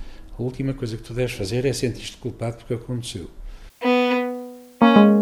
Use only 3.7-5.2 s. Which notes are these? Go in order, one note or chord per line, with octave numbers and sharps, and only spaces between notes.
B3
A#3 C#4
G#3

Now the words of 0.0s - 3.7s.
a última coisa que tu deves fazer é sentir-te culpado porque aconteceu.